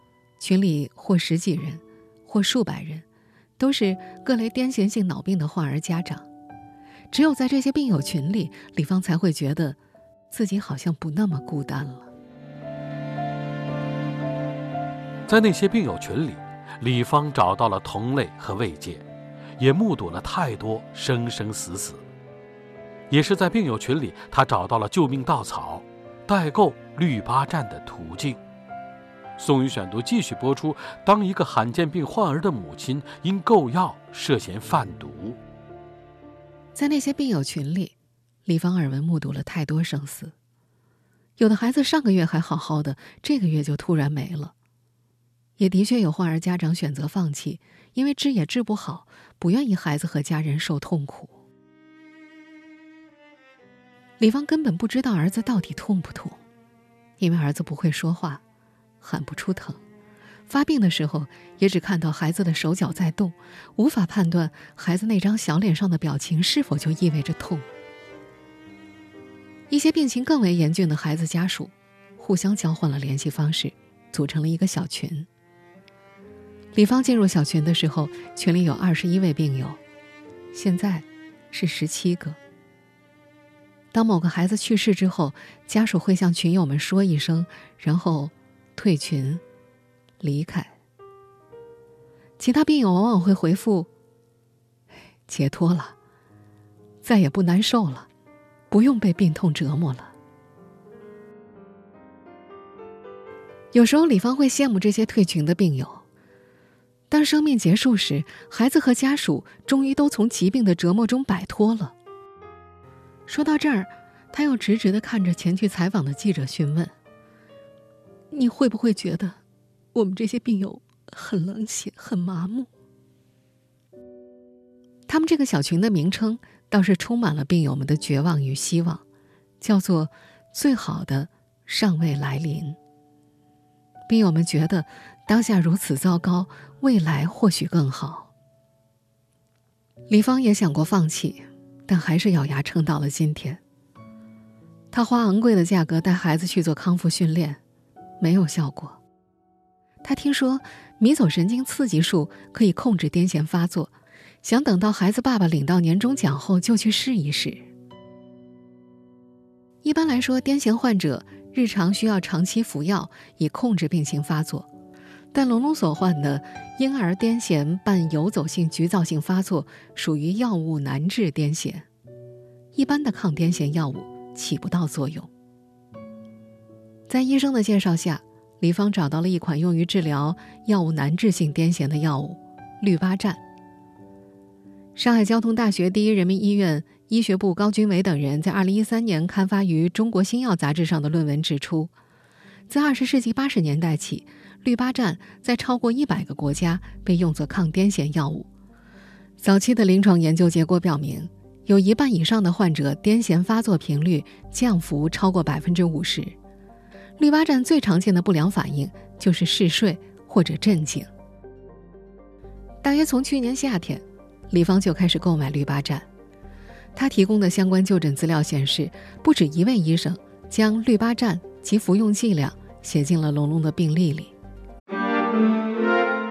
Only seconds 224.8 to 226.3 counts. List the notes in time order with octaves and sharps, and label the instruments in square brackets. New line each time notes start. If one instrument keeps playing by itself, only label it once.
[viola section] G3 [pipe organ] A#3 D4 G4
[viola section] A3
[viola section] A3 [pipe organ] C4 F4 A#4